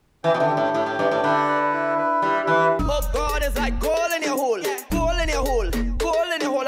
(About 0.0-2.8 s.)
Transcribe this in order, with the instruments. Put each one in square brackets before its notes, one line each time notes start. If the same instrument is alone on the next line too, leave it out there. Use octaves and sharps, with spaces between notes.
[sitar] E3 [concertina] G5
[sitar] B2
D3
[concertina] G4
[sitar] A2
[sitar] A2 [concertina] G5
[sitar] A2
[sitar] G2 [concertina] D5
[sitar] A2
[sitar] D3 [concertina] B4
[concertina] B4
E4
B4
[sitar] G3 [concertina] E4
[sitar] E3 [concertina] B4